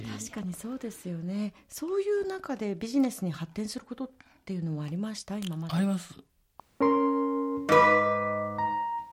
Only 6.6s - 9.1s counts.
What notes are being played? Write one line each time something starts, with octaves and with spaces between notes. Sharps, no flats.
C#4 A#4 C6
G#2 B4 D#5 D6
A#5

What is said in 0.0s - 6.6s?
確かにそうですよね。そういう中でビジネスに発展することっていうのもありました今まで。あります。